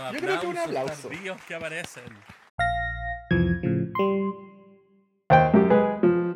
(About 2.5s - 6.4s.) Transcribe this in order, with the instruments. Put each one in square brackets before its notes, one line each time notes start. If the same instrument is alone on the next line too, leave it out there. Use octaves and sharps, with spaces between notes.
[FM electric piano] A#1 F5 A#6
C2 F2 E3 F3 G#6
A2 C#3 F3
G3 C6
[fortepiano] D#2 C5 G5
F#2 G4
G#3 G#4 B4
F3